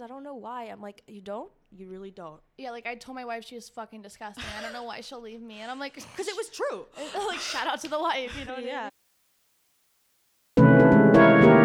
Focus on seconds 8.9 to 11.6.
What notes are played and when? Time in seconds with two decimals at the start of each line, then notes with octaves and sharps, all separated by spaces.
10.57 C3 D#3 E3 A3 C#4 B4
10.80 A4
10.92 G#3
11.14 E4 A#4 C#5 F5
11.41 D#3 A#3 G4 A#4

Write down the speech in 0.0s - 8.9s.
I don't know why. I'm like, you don't? You really don't? yeah, like I told my wife she was fucking disgusting. I don't know why she'll leave me, and I'm like, Because it was true. like shout out to the wife, you know what I yeah.